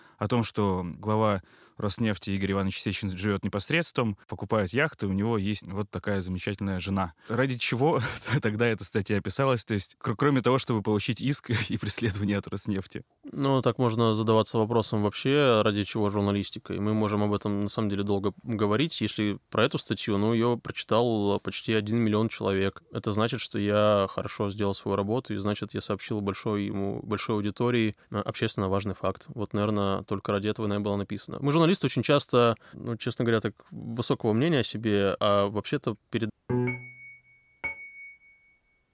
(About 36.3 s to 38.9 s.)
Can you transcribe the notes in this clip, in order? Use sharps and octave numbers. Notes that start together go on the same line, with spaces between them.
B2
C#7
C#7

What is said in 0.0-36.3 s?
о том, что глава Роснефти Игорь Иванович Сечин живет непосредством, покупает яхты, у него есть вот такая замечательная жена. Ради чего тогда эта статья описалась? То есть, кроме того, чтобы получить иск и преследование от Роснефти? Ну, Ну, так можно задаваться вопросом вообще, ради чего журналистика. И мы можем об этом, на самом деле, долго говорить. Если про эту статью, ну, ее прочитал почти один миллион человек. Это значит, что я хорошо сделал свою работу, и значит, я сообщил большой ему, большой аудитории общественно важный факт. Вот, наверное, только ради этого, наверное, было написано. Мы, журналисты, очень часто, ну, честно говоря, так высокого мнения о себе, а вообще-то перед